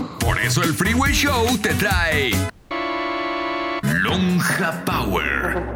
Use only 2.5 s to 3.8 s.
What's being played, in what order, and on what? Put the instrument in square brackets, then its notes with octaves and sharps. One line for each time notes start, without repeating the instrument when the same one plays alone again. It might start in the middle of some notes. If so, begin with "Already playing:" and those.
[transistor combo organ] D4 E4 F4 C#5 B5 C#6